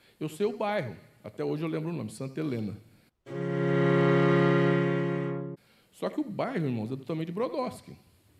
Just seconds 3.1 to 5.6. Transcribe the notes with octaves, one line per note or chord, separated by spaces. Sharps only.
C#3 F3